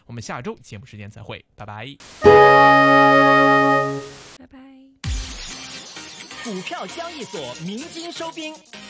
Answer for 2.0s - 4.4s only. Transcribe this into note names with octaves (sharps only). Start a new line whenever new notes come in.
C#3 C#4 G#4 B4 D#5